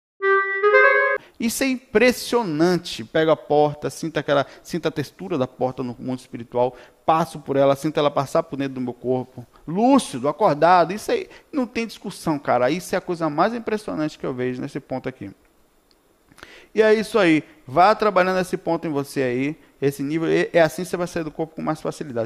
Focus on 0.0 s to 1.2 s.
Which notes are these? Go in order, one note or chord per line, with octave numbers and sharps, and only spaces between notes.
G4
G#4
C5
C#5